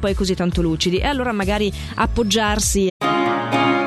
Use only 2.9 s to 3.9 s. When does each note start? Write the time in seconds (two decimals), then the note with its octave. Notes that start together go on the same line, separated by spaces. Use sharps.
3.01 G#3 C#4 F4
3.26 A#2
3.52 G#3 C#4 F4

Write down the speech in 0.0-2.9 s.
poi così tanto lucidi e allora magari appoggiarsi